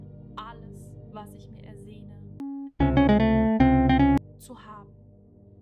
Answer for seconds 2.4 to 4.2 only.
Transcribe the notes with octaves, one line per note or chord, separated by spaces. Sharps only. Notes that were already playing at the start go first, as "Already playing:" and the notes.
Already playing: C#4
C#2 C3 C#4
C#4
G#3
A3
C#2 C3 C4
C4
C#4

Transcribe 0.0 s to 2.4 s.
alles, was ich mir ersehne,